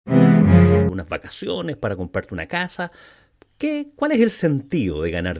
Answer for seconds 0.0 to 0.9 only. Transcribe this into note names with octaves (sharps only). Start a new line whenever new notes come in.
C3 E3 G#3 B3
F#2 C#3 F3 G#3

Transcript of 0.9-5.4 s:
unas vacaciones, para comprarte una casa. ¿Qué? ¿Cuál es el sentido de ganar